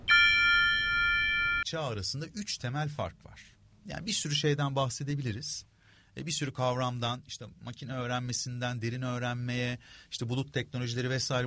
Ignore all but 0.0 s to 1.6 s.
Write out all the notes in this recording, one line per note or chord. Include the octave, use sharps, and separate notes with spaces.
F6 A6 D7 G7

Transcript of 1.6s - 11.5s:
çağ arasında üç temel fark var. Yani bir sürü şeyden bahsedebiliriz. E, bir sürü kavramdan işte makine öğrenmesinden derin öğrenmeye işte bulut teknolojileri vesaire